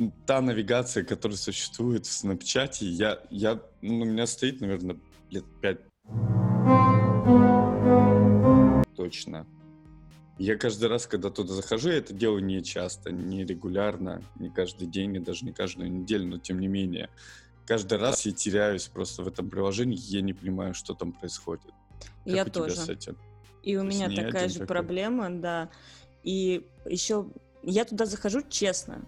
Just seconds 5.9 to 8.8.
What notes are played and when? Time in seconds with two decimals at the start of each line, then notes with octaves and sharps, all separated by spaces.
6.07 B1 A2
6.67 C4
7.25 G#1 G#2 B3
7.85 B3
8.43 C#2 C3 C4